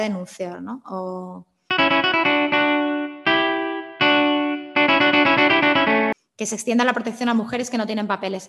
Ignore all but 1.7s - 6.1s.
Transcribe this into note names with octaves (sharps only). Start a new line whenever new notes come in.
F#4
C#4 E4
C#4 E4
F#4
E4
D4 F#4
D4 F#4
E4 G4
D4 F#4
D4 F#4
C#4 E4
D4 F#4
D4 F#4
C#4 E4
D4 F#4
E4 G4
D4 F#4
C#4 E4
A3 C#4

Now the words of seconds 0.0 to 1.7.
denunciar, ¿no? O